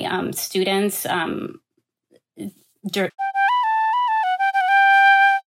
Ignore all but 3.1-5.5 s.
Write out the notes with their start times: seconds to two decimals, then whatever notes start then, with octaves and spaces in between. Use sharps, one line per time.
3.19 G5
3.34 G5
3.49 B5
3.64 A5
3.93 B5
4.08 A5
4.23 F#5
4.39 G5
4.54 G5
4.61 F#5
4.68 G5